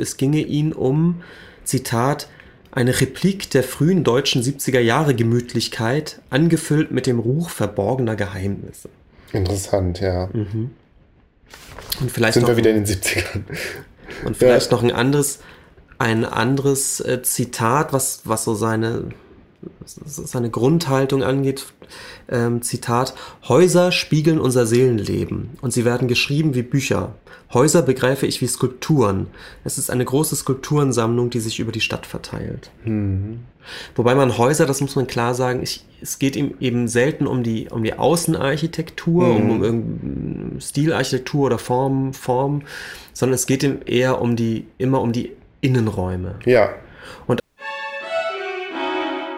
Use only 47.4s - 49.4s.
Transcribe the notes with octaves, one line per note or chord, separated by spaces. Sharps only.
C#5 A5
E5 F#5
F#4 G4
C#4 D#4 E4 F#4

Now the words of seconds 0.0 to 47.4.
es ginge ihn um, Zitat, eine Replik der frühen deutschen 70er Jahre Gemütlichkeit, angefüllt mit dem Ruch verborgener Geheimnisse. Interessant, ja. Mhm. Und vielleicht Sind wir wieder in den 70ern. Und vielleicht ja. noch ein anderes, ein anderes äh, Zitat, was, was so seine, seine Grundhaltung angeht. Ähm, Zitat, Häuser spiegeln unser Seelenleben und sie werden geschrieben wie Bücher. Häuser begreife ich wie Skulpturen. Es ist eine große Skulpturensammlung, die sich über die Stadt verteilt. Mhm. Wobei man Häuser, das muss man klar sagen, ich, es geht ihm eben selten um die, um die Außenarchitektur, mhm. um, um Stilarchitektur oder Form, Form, sondern es geht ihm eher um die, immer um die Innenräume. Ja. Und